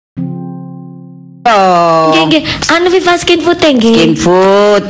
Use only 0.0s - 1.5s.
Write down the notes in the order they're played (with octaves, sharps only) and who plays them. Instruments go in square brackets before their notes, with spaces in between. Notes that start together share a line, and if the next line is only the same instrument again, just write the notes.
[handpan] C#3 F3 C4